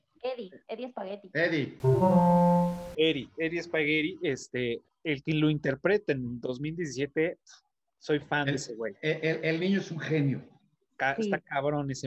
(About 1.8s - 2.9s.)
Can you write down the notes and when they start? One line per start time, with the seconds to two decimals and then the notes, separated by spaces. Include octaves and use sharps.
1.83 C3
1.92 A#2
2.00 F#3
2.09 F3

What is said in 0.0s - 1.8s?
Eddie, Eddie Spaghetti. Eddie.